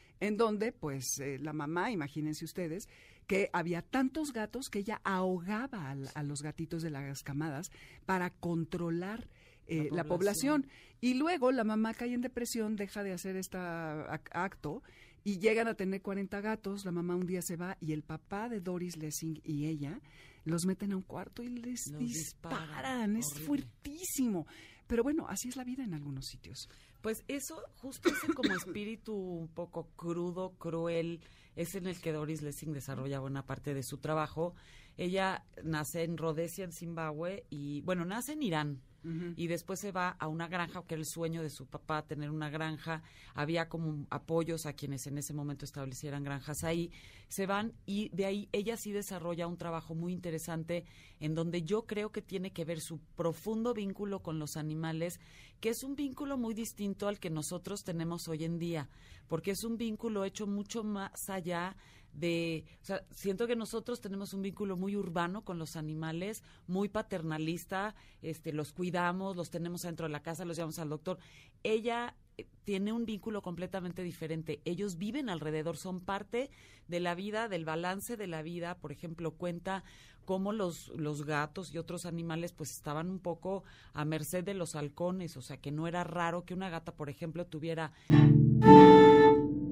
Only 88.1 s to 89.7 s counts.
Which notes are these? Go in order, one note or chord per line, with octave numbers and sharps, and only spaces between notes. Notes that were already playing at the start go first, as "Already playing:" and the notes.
Already playing: E1 D2 D3 A3 E4
F#1 F#2 E3 B3 D4 A4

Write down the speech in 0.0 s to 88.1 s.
en donde, pues, eh, la mamá, imagínense ustedes, que había tantos gatos que ella ahogaba a, los gatitos de las camadas para controlar eh, la, La población. Y luego la mamá cae en depresión, deja de hacer este acto y llegan a tener 40 gatos. La mamá un día se va y el papá de Doris Lessing y ella los meten a un cuarto y les disparan. disparan. Es fuertísimo. Pero bueno, así es la vida en algunos sitios. Pues eso, justo ese como espíritu un poco crudo, cruel, es en el que Doris Lessing desarrolla buena parte de su trabajo. Ella nace en Rhodesia, en Zimbabue, y bueno, nace en Irán. Y después se va a una granja, que era el sueño de su papá, tener una granja. Había como apoyos a quienes en ese momento establecieran granjas ahí. Se van y de ahí ella sí desarrolla un trabajo muy interesante en donde yo creo que tiene que ver su profundo vínculo con los animales, que es un vínculo muy distinto al que nosotros tenemos hoy en día, porque es un vínculo hecho mucho más allá de, o sea, siento que nosotros tenemos un vínculo muy urbano con los animales, muy paternalista, este, los cuidamos, los tenemos dentro de la casa, los llevamos al doctor. Ella eh, tiene un vínculo completamente diferente. Ellos viven alrededor, son parte de la vida, del balance de la vida. Por ejemplo, cuenta cómo los, los gatos y otros animales pues estaban un poco a merced de los halcones, o sea que no era raro que una gata, por ejemplo, tuviera